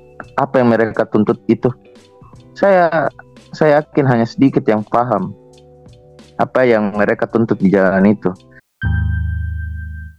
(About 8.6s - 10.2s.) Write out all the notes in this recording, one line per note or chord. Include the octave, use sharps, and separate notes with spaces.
D#2 G#2 G6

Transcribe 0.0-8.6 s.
apa yang mereka tuntut itu? Saya saya yakin hanya sedikit yang paham apa yang mereka tuntut di jalan itu.